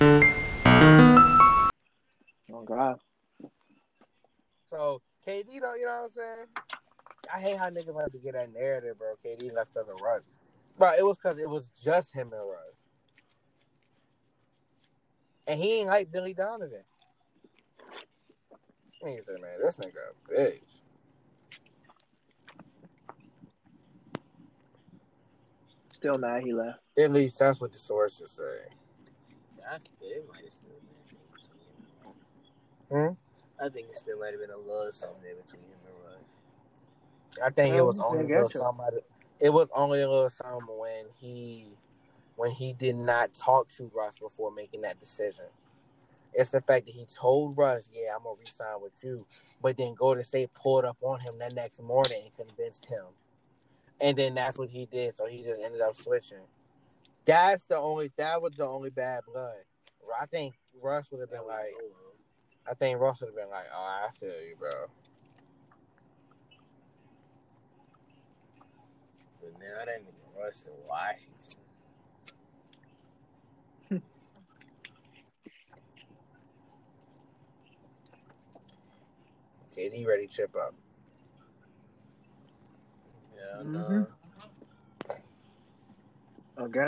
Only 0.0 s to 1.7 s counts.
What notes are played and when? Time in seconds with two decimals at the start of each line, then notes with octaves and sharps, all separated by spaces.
0.01 D3
0.22 C7
0.65 B1
0.81 D#3
0.99 B3
1.17 E6
1.40 C#6